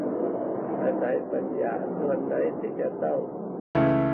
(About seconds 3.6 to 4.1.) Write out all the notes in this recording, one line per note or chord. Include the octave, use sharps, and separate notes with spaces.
C#2 C#3 E3 A3 E4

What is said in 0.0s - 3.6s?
อาศัยปัญญาส่วนไหนที่จะต้อง